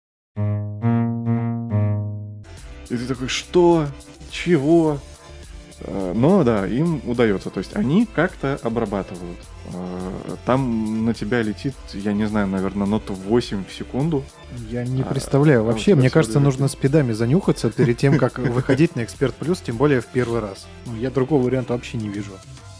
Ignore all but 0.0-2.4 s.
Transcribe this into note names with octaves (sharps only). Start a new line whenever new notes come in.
G#2
A#2
A#2
G#2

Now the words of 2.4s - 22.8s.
И ты такой, что? Чего? Э, Но да, им удается. То есть они как-то обрабатывают. Э, Там на тебя летит, я не знаю, наверное, ноту 8 в секунду. Я не А, представляю. а Вообще, мне кажется, нужно спидами занюхаться перед тем, как выходить на Эксперт Плюс, тем более в первый раз. Ну, я другого варианта вообще не вижу.